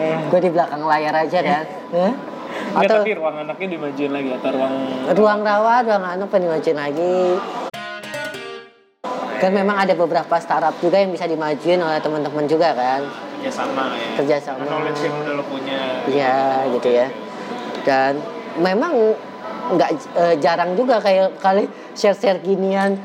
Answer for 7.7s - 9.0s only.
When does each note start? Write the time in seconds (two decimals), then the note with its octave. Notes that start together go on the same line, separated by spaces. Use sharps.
7.74 G#3 F4
8.04 G#3 D#4
8.14 D4
8.25 D#4
8.34 A#3 G4